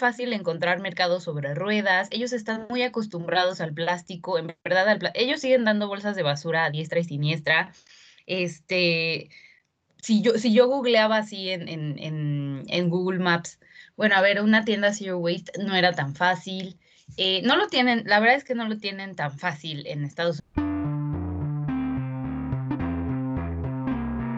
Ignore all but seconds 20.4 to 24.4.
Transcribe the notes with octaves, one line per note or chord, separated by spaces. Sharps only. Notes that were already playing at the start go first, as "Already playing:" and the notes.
F2 D4
D3
F2
D3
D2 C4
C3
D2
C3
D4
E2 C4
C3
E2
C3
C4
C2 A#3
C3